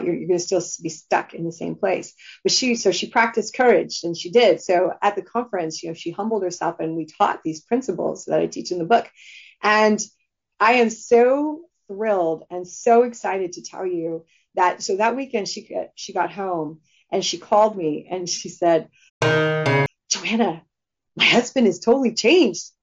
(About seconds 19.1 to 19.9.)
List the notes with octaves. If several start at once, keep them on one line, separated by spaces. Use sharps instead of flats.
D#3
C#3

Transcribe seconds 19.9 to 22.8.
joanna my husband is totally changed.